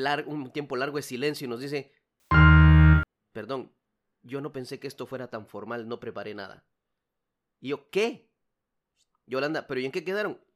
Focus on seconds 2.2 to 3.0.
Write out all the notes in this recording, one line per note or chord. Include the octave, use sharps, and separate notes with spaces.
D#2 C6 F6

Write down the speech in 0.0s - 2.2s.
un tiempo largo de silencio y nos dice,